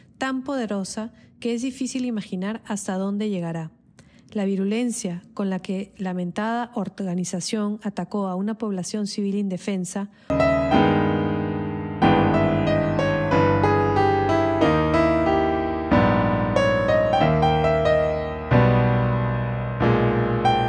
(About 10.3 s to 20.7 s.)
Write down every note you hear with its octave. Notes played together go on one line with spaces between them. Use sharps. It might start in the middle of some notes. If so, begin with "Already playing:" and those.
Already playing: D#2 C#3 G3 D#5
E5
G2 D#3 G#3 B3 G5
G#1 G2 E3 G#3 B3 G5
E5
D#5
C#5
G1 G2 E3 B4
G#4
G4
E4
D#2 D#3 A#3 D#4
E4
G4
A#1 G#2 G3 B3
C#5
D#5
G5
D#2 D#3 A#3 E5
G5
E5
D#5
B1 B2 G3 B3
B1 A#2 G#3
G5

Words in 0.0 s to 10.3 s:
tan poderosa que es difícil imaginar hasta dónde llegará. La virulencia con la que lamentada organización atacó a una población civil indefensa,